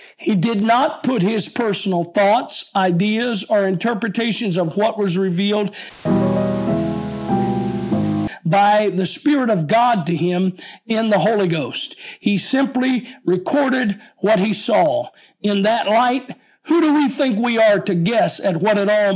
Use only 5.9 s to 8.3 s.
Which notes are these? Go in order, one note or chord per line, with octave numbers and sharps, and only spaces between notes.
E2 B2 G3 D#5
C#5
D#5
E2 C#3 G#3 E5
C#2 B2 G3 G5
G#1 G#2 D#3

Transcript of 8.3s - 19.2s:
by the Spirit of God to him in the Holy Ghost. He simply recorded what he saw. In that light, who do we think we are to guess at what it all